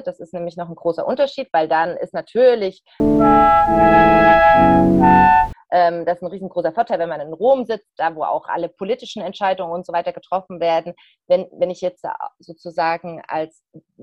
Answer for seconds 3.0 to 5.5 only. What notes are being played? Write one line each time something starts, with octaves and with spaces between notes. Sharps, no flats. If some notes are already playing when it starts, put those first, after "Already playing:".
Already playing: E2 D3 A3 D4
E5 G#5
G#2 E3 A3 E4 E5 G#5
F#2 C#3 F#3 B3 E4
F#5 A5